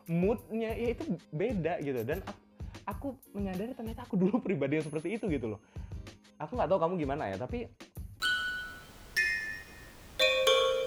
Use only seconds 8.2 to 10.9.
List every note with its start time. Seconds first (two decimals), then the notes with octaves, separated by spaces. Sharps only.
8.22 E6 F#6 F#7 G7
9.17 A6 A#6 C7 D#7
10.20 C5 D#5 C#6 D7 D#7
10.47 A4 A#4 C5 C#6 D7 G7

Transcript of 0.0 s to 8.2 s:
moodnya ya itu beda gitu. Dan aku menyadari ternyata aku dulu pribadi yang seperti itu gitu loh. Aku nggak tahu kamu gimana ya tapi